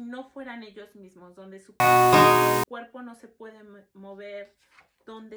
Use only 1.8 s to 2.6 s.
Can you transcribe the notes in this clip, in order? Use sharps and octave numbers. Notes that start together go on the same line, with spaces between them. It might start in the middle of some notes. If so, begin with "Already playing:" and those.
Already playing: B2 F#4
G#3 D#4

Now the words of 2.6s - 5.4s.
cuerpo no se puede mover, donde